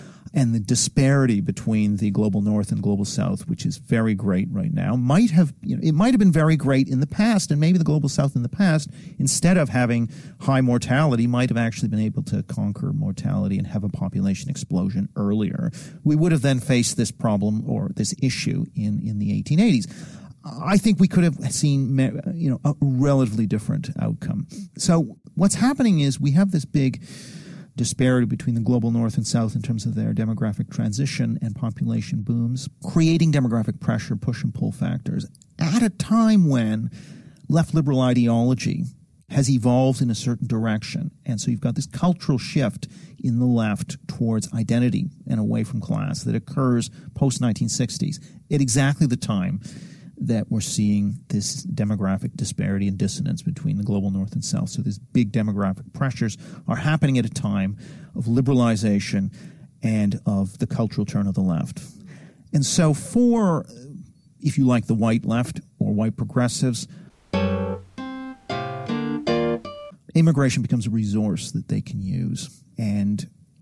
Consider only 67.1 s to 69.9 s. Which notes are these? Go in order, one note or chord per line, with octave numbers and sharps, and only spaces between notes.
F#2 G3 A4 B4 C#5 A5
C4
A2 C3 G4 F5
D3 A#3 D4
D#2 D#3 A#3 F4 D5 F5
D5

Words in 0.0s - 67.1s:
and the disparity between the global north and global south, which is very great right now, might have, you know, it might have been very great in the past, and maybe the global south in the past, instead of having high mortality, might have actually been able to conquer mortality and have a population explosion earlier. We would have then faced this problem or this issue in, in the 1880s. I think we could have seen, you know, a relatively different outcome. So what's happening is we have this big disparity between the global north and south in terms of their demographic transition and population booms, creating demographic pressure, push and pull factors at a time when left liberal ideology has evolved in a certain direction. And so you've got this cultural shift in the left towards identity and away from class that occurs post 1960s at exactly the time that we're seeing this demographic disparity and dissonance between the global north and south. So these big demographic pressures are happening at a time of liberalization and of the cultural turn of the left. And so for, if you like, the white left or white progressives,